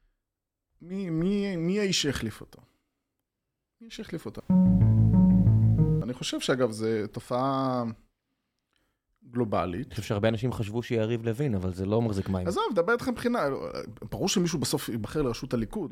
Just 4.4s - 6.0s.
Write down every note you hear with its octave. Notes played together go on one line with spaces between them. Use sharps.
F#3
A1
A2
A1
F#3
A1
A2
A1
D#3